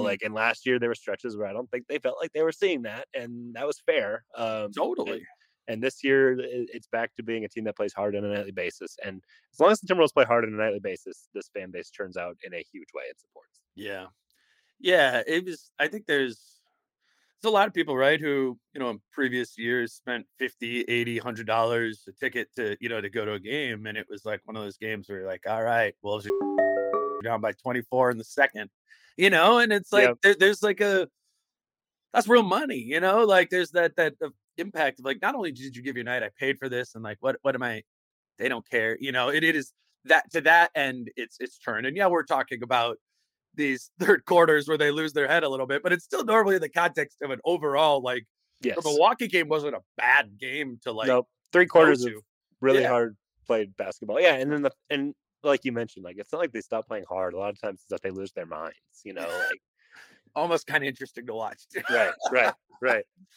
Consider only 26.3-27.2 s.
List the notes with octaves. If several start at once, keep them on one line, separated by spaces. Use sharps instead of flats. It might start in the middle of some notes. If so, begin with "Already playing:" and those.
Already playing: G4
D4
E5
B4
G#4